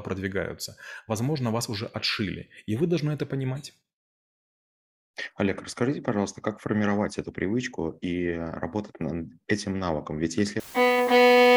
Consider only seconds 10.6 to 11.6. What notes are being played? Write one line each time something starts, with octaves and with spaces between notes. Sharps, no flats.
B3
B3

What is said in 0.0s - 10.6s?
продвигаются. Возможно, вас уже отшили цели. И вы должны это понимать. Олег, расскажите, пожалуйста, как формировать эту привычку и работать над этим навыком? Ведь если